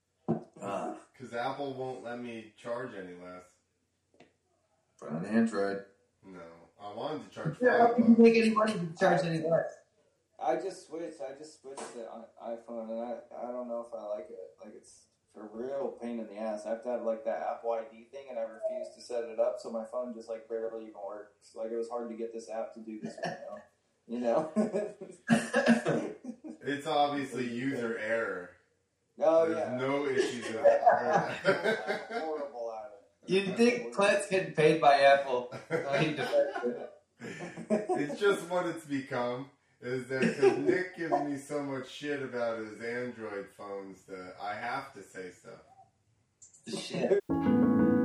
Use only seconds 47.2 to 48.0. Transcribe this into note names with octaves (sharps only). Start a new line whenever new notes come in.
E3 C#4
A2 B3
A2 C#4
E3 B3